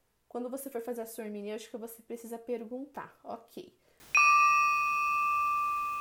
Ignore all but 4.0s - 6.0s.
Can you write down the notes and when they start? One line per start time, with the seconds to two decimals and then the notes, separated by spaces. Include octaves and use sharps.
4.15 D6 D#7